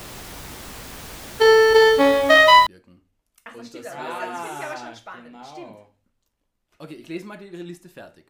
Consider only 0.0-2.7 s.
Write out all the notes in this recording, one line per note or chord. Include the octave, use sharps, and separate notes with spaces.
A4
A4
C#4
D#5
B5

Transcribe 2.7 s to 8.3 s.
wirken. Ach, Und das stimmt. das aber war- das finde ich aber schon spannend. Genau. Stimmt. Okay, ich lese mal die ihre Liste fertig.